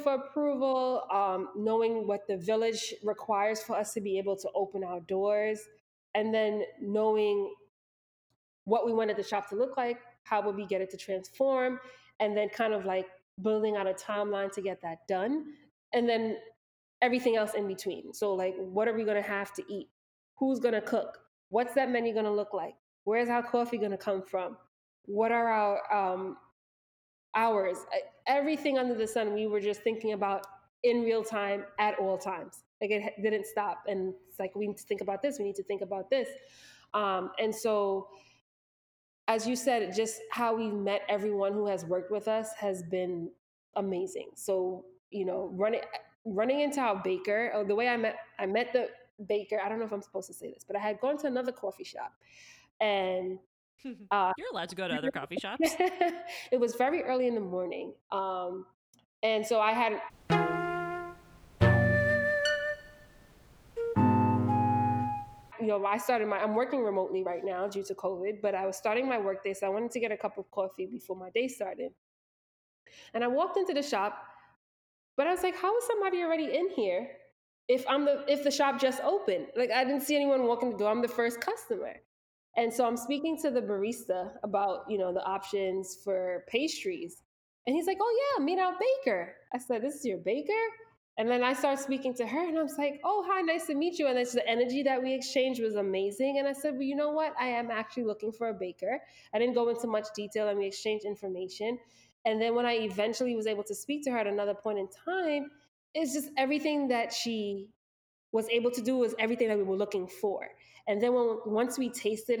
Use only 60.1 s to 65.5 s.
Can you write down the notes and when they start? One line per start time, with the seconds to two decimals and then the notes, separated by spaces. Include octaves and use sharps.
60.30 E3 F4 G#4
61.61 F#2 A#2 F#3 D5
62.45 F#6
63.77 A#4
63.96 G#2 B2 A5
64.48 G#5